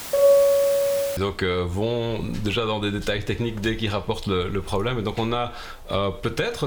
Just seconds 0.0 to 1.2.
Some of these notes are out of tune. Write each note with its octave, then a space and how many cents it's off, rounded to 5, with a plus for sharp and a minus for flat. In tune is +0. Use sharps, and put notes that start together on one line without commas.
C#5 +15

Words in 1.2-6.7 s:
donc euh, vont déjà dans des détails techniques dès qu'ils rapportent le, problème. Et donc on a euh, peut-être,